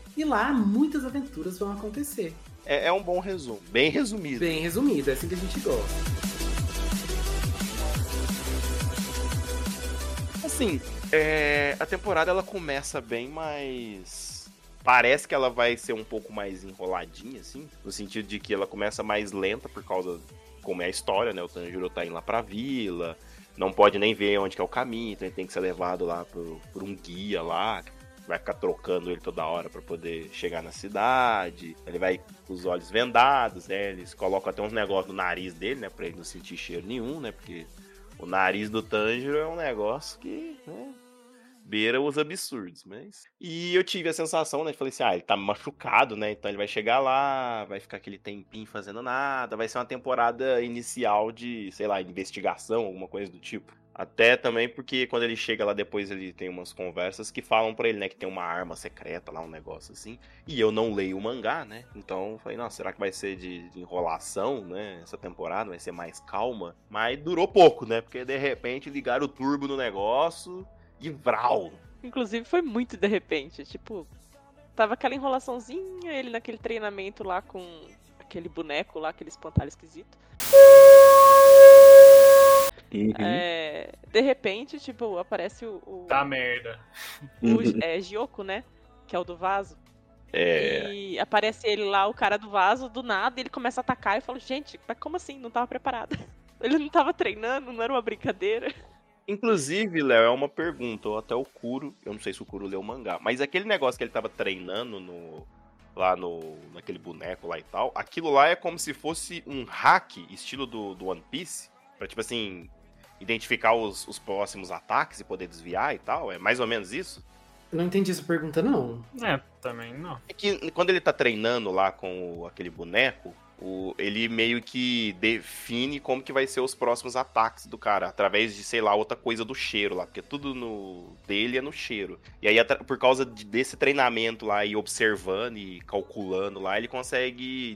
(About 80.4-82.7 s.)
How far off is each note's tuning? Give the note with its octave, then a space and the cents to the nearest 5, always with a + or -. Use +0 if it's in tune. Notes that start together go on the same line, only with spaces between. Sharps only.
C#5 -20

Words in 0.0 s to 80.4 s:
e lá muitas aventuras vão acontecer. É, é um bom resumo, bem resumido. Bem resumido, é assim que a gente gosta. Assim, é, a temporada ela começa bem, mas parece que ela vai ser um pouco mais enroladinha, assim, no sentido de que ela começa mais lenta por causa como é a história, né? O Tanjiro tá indo lá pra vila, não pode nem ver onde que é o caminho, então ele tem que ser levado lá por, por um guia lá, que vai ficar trocando ele toda hora pra poder chegar na cidade. Ele vai com os olhos vendados, né? Eles colocam até uns negócios no nariz dele, né? Pra ele não sentir cheiro nenhum, né? Porque o nariz do Tanjiro é um negócio que, né, beira os absurdos, mas... E eu tive a sensação, né, falei assim, ah, ele tá machucado, né, então ele vai chegar lá, vai ficar aquele tempinho fazendo nada, vai ser uma temporada inicial de, sei lá, investigação, alguma coisa do tipo. Até também porque quando ele chega lá depois ele tem umas conversas que falam pra ele, né, que tem uma arma secreta lá, um negócio assim. E eu não leio o mangá, né? Então falei, nossa, será que vai ser de, de enrolação, né? Essa temporada vai ser mais calma? Mas durou pouco, né? Porque de repente ligaram o turbo no negócio e vral. Inclusive foi muito de repente. Tipo, tava aquela enrolaçãozinha, ele naquele treinamento lá com aquele boneco lá, aquele espantalho esquisito.